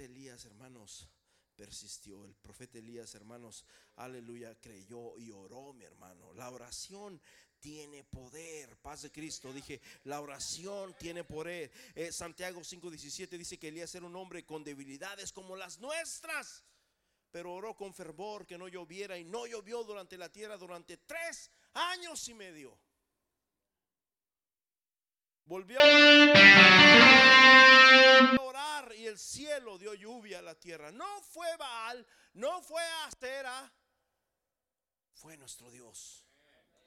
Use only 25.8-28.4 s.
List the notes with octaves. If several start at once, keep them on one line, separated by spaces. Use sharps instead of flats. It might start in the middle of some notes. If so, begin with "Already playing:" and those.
Already playing: D4
G3
F#3
D4
A#3
C4